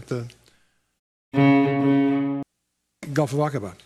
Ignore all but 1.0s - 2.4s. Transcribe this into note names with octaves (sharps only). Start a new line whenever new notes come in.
C#3
C#3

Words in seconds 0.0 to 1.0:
at the